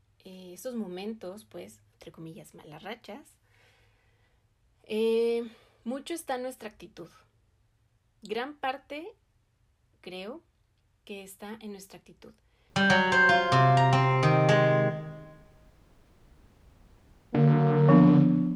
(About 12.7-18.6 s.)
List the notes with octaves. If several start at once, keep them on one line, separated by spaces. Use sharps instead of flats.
G3
F#3
C5
F4
C3
A#5
C4
D#3
G#3
D3 F#3 A#3
F3 B3 D4